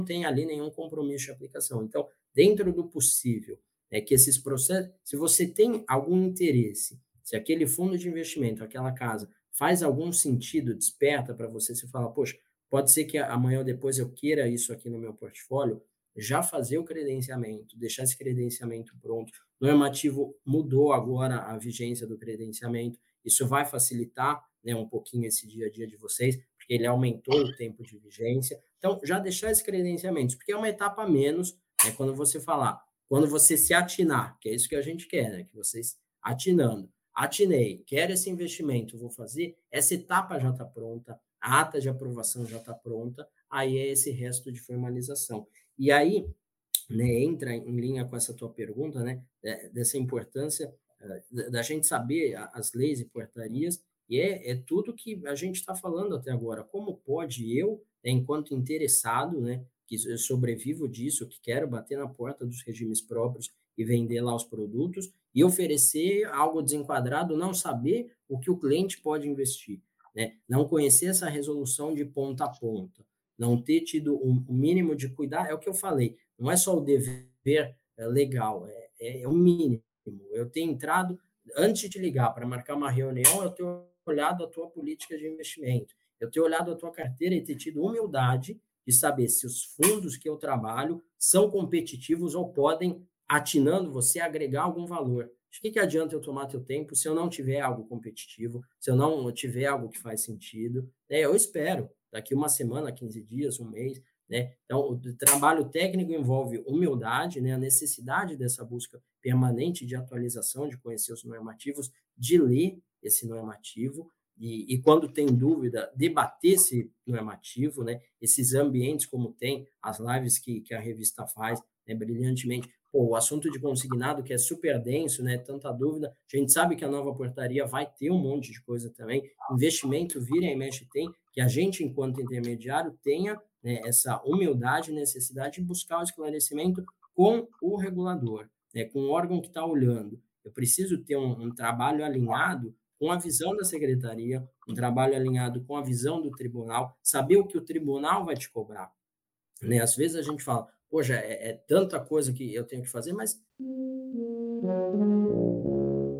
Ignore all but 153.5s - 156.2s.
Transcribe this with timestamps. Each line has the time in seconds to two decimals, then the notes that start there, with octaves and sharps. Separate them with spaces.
153.60 C4
154.14 A#3
154.63 F#3
154.93 G#3
155.28 A#1
155.60 C#2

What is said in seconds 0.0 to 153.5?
tem ali nenhum compromisso de aplicação. Então, dentro do possível, é que esses processos, se você tem algum interesse, se aquele fundo de investimento, aquela casa, faz algum sentido, desperta para você, você fala, poxa, pode ser que amanhã ou depois eu queira isso aqui no meu portfólio, já fazer o credenciamento, deixar esse credenciamento pronto. O normativo mudou agora a vigência do credenciamento, isso vai facilitar né, um pouquinho esse dia a dia de vocês, porque ele aumentou o tempo de vigência. Então, já deixar esse credenciamento, porque é uma etapa a menos, né, quando você falar, quando você se atinar, que é isso que a gente quer, né? Que vocês atinando. Atinei, quero esse investimento, vou fazer, essa etapa já está pronta, a ata de aprovação já está pronta, aí é esse resto de formalização. E aí, né, entra em linha com essa tua pergunta, né, dessa importância uh, da gente saber as leis e portarias, e é, é tudo que a gente está falando até agora. Como pode eu, enquanto interessado, né, que sobrevivo disso, que quero bater na porta dos regimes próprios e vender lá os produtos e oferecer algo desenquadrado, não saber o que o cliente pode investir, né? Não conhecer essa resolução de ponta a ponta, não ter tido um, um mínimo de cuidado, é o que eu falei, não é só o dever é, legal, é, é, é o mínimo. Eu tenho entrado, antes de ligar para marcar uma reunião, eu tenho olhado a tua política de investimento, eu tenho olhado a tua carteira e ter tido humildade de saber se os fundos que eu trabalho são competitivos ou podem, atinando você, agregar algum valor. De que, que adianta eu tomar teu tempo se eu não tiver algo competitivo, se eu não tiver algo que faz sentido? Né? Eu espero, daqui uma semana, 15 dias, um mês. Né? Então, o trabalho técnico envolve humildade, né? a necessidade dessa busca permanente de atualização, de conhecer os normativos, de ler esse normativo, e, e, quando tem dúvida, debater esse normativo, né? Esses ambientes como tem, as lives que, que a revista faz, né, brilhantemente. Pô, o assunto de consignado, que é super denso, né? Tanta dúvida. A gente sabe que a nova portaria vai ter um monte de coisa também. Investimento vira e mexe tem, que a gente, enquanto intermediário, tenha né, essa humildade e necessidade de buscar o esclarecimento com o regulador, né, com o órgão que está olhando. Eu preciso ter um, um trabalho alinhado com a visão da secretaria, um trabalho alinhado com a visão do tribunal, saber o que o tribunal vai te cobrar. Né? Às vezes a gente fala, poxa, é, é tanta coisa que eu tenho que fazer, mas